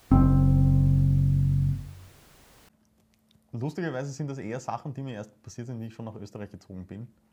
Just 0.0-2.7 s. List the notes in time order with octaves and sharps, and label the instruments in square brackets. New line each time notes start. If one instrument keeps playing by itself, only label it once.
[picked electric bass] F#1 C4